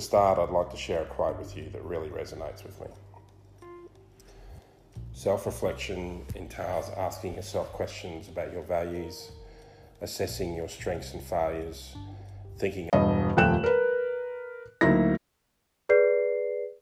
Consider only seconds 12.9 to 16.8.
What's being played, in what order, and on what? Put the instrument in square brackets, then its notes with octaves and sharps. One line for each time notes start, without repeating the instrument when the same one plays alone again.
[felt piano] E1 G2 D#5
D#1 F2 A3 G5 F#6 E7
A#4 B4
D2 F#3 A#3 D#4 E4 A#6
[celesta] G#4 B4 D5 C7